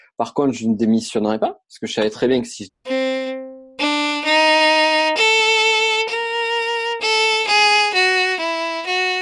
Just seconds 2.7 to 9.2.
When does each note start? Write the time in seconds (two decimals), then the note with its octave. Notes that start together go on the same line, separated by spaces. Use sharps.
2.86 C4
3.79 D4
4.25 D#4
5.17 A4
6.09 A#4
7.02 A4
7.48 G#4
7.94 F#4
8.40 E4
8.86 F#4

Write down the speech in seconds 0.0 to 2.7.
Par contre, je ne démissionnerai pas parce que je savais très bien que si je